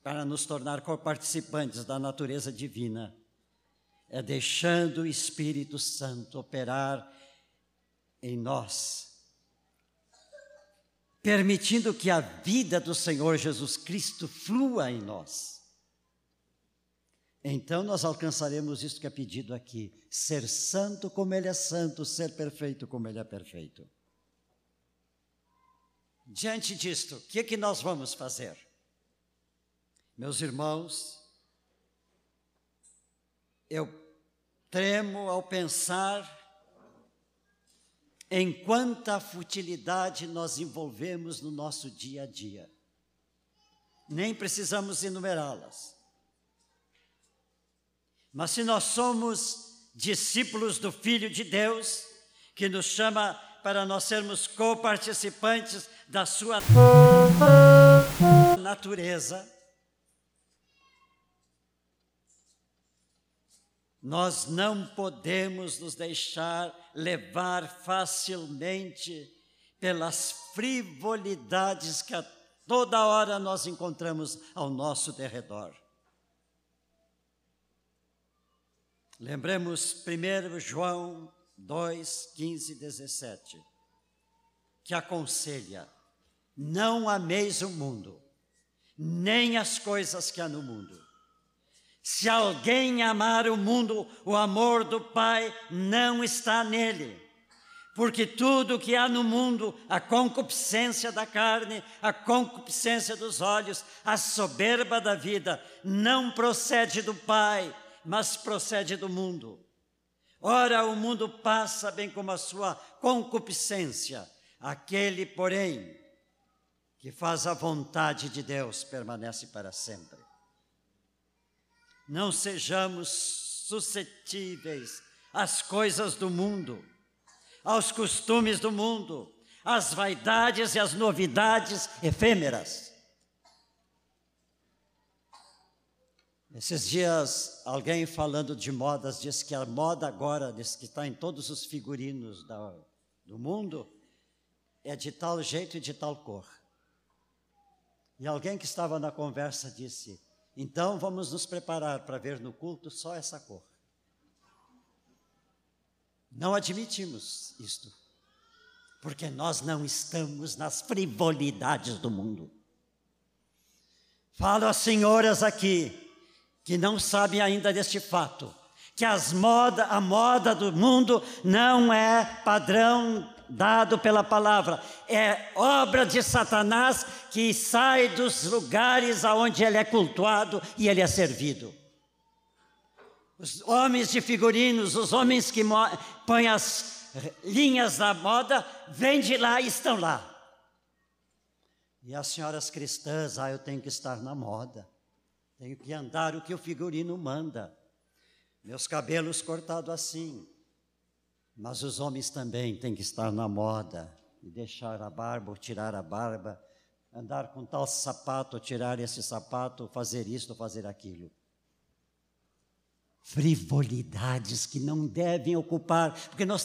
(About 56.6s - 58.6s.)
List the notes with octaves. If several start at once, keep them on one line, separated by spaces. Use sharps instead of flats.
A2
B2 B3
D3
F3
F3
D4
D3 C#4
F3 F4
D3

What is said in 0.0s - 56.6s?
para nos tornar coparticipantes da natureza divina, é deixando o Espírito Santo operar em nós, permitindo que a vida do Senhor Jesus Cristo flua em nós. Então nós alcançaremos isso que é pedido aqui: ser santo como Ele é santo, ser perfeito como Ele é perfeito. Diante disto, o que, é que nós vamos fazer? Meus irmãos, eu tremo ao pensar em quanta futilidade nós envolvemos no nosso dia a dia. Nem precisamos enumerá-las. Mas se nós somos discípulos do Filho de Deus, que nos chama para nós sermos coparticipantes da sua